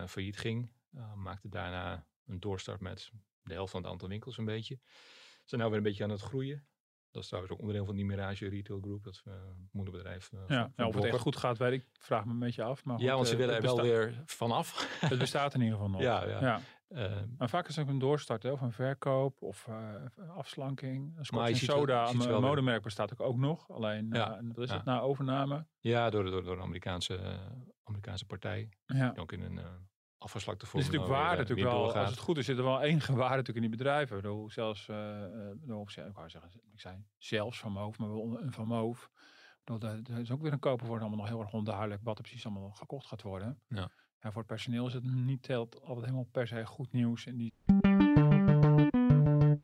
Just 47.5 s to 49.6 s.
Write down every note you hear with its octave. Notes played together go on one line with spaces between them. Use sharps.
G3
G3
D4
D3
G3
D3
D3
D4
B3
D3
D3
D3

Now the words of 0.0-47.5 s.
uh, failliet ging. Uh, maakte daarna een doorstart met de helft van het aantal winkels een beetje. Ze zijn nou weer een beetje aan het groeien. Dat is trouwens ook onderdeel van die Mirage Retail Group, dat uh, moederbedrijf. Uh, ja, of het echt goed gaat, weet ik. Vraag me een beetje af. Maar goed, ja, want ze willen er wel weer vanaf. Het bestaat in ieder geval nog. Ja, ja. ja. Uh, maar vaak is het ook een doorstart, hè, of een verkoop of afslanking. Een maar en soda, een modemerk bestaat ook, ook nog. Alleen, ja. wat is het, na overname? Ja, door, door, door een Amerikaanse, Amerikaanse partij. Ja. Ook in een afgeslakte vorm. Er is natuurlijk waarde natuurlijk wel, als het goed is, zit er wel enige waarde natuurlijk in die bedrijven. Bedoel, zelfs, uh, ik zeggen, ik zei zelfs van mijn hoofd, maar wel een van mijn hoofd. Dat is ook weer een koper voor allemaal nog heel erg onduidelijk wat er precies allemaal gekocht gaat worden. Ja. En voor het personeel is het niet altijd helemaal per se goed nieuws in die